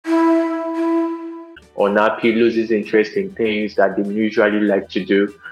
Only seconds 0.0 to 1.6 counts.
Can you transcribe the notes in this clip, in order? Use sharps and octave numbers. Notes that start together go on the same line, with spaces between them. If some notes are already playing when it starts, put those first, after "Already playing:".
E4
E4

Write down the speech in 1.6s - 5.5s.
unhappy, loses interest in things that they usually like to do.